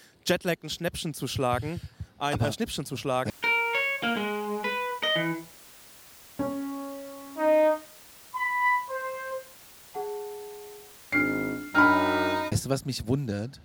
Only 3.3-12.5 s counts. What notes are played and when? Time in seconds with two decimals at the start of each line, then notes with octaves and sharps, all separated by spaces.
3.44 A#4
3.75 C#5
4.03 A#3
4.17 G#3
4.64 B4
5.03 D#5
5.16 E3
6.39 C#4
7.37 D#4
8.35 B5
8.88 C5
9.94 G#4 F#5 A5
11.12 G#1 D4 F6 C7 C#7
11.75 F#2 D4 D#4 G5 B5 E6 F6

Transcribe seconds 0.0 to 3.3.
Jetlag ein Schnäppchen zu schlagen, ein Aber- Schnippchen zu schlagen.